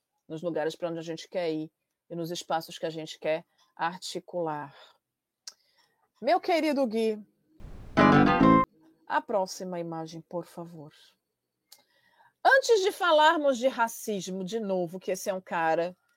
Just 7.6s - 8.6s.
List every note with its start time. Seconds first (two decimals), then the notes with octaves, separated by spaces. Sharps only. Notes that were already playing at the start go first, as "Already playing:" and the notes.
7.97 G1 E3 G#3 D5
8.12 D3 G3 B3
8.26 F3 B3 G4
8.40 A1 C4 C5